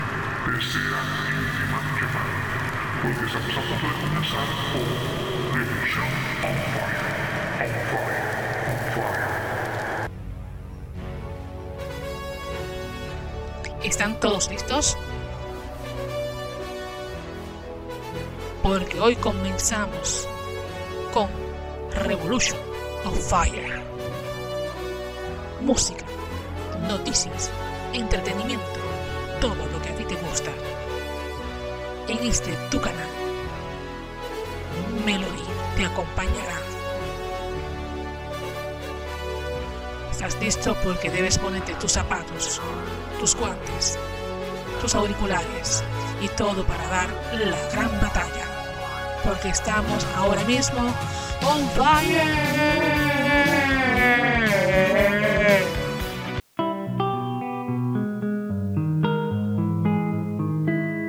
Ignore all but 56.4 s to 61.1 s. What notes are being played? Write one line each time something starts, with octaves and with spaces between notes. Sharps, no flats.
G3 E4
B1
G4
B2
B3
B2
G#3
G#3
G2
D#3
G#3 A#4
G#2
E3
G#3 G#4
G#2
D#3
G#3 E4